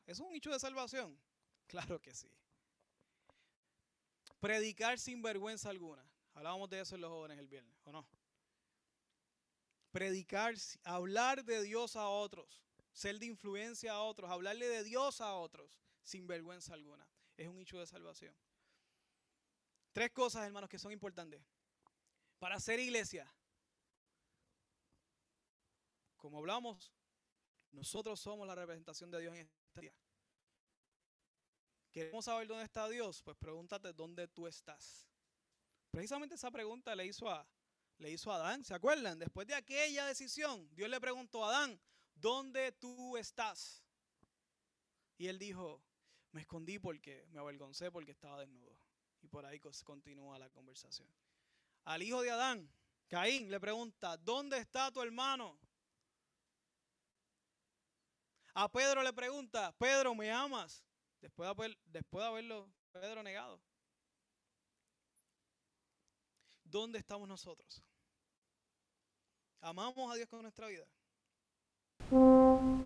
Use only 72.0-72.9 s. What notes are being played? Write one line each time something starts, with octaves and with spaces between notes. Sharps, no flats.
C4